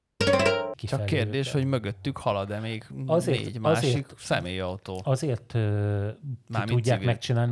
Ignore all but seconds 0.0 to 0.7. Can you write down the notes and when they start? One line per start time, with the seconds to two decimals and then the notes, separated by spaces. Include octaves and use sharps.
0.21 A#4
0.27 C#4
0.33 C4
0.39 E4
0.46 A#4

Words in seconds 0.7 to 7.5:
ki. Csak kérdés, őket. hogy mögöttük halad-e még azért, négy másik azért, személyautó? Azért Már tudják civil. megcsinálni,